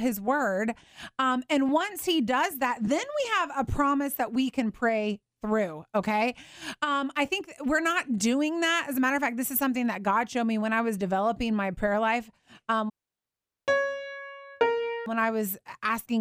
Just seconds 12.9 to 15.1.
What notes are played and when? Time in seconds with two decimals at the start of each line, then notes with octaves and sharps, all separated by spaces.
13.68 C#5
14.61 A#4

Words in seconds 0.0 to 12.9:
his word. Um, and once he does that, then we have a promise that we can pray through. Okay. Um, I think we're not doing that. As a matter of fact, this is something that God showed me when I was developing my prayer life. Um,